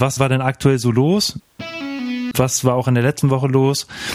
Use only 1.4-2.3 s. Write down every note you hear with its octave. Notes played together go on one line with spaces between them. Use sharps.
E4
C#4
B3